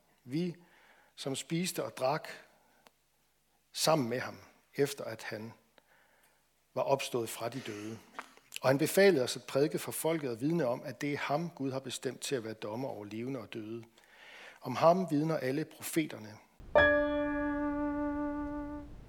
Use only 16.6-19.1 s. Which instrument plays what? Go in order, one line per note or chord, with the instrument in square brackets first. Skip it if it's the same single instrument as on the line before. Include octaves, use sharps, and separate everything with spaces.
[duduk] D4 [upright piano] D5 G#6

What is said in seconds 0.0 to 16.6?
Vi, som spiste og drak sammen med ham, efter at han var opstået fra de døde. Og han befalede os at prædike for folket og vidne om, at det er ham, Gud har bestemt til at være dommer over levende og døde. Om ham vidner alle profeterne,